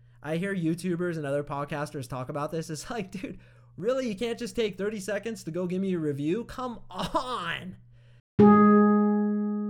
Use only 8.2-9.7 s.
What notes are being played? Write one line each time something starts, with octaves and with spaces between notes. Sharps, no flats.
G#3 G#4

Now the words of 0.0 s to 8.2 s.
I hear YouTubers and other podcasters talk about this. It's like, dude, really? You can't just take 30 seconds to go give me a review? Come on.